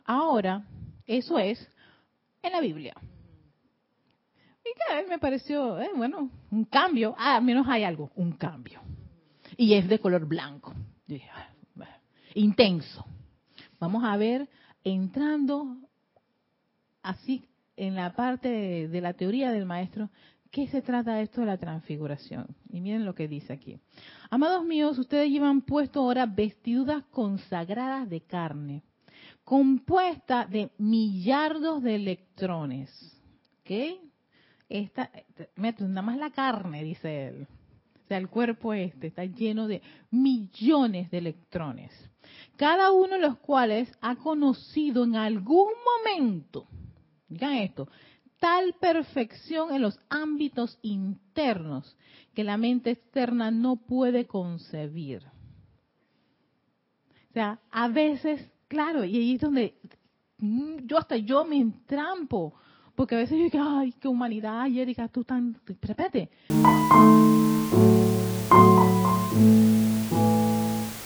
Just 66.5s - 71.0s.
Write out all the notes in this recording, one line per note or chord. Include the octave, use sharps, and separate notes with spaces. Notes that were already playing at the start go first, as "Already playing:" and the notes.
Already playing: D#3 A3
B5
D#3 A3 C6
A2 F#3 A3
A2 F#3 A3 C6
B5
C6
A2 E3 A3
A2 E3 A3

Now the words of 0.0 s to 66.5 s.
Ahora, eso es en la Biblia. Y que me pareció, eh, bueno, un cambio. Ah, al menos hay algo, un cambio. Y es de color blanco. Ah, intenso. Vamos a ver, entrando así en la parte de, la teoría del maestro, ¿qué se trata esto de la transfiguración? Y miren lo que dice aquí. Amados míos, ustedes llevan puesto ahora vestiduras consagradas de carne, compuesta de millardos de electrones. ¿Ok? Esta, nada más la carne, dice él. O sea, el cuerpo este está lleno de millones de electrones. Cada uno de los cuales ha conocido en algún momento Digan esto, tal perfección en los ámbitos internos que la mente externa no puede concebir. O sea, a veces, claro, y ahí es donde mm, yo hasta yo me entrampo, porque a veces yo digo, ay, qué humanidad, Erika, tú tan, espérate,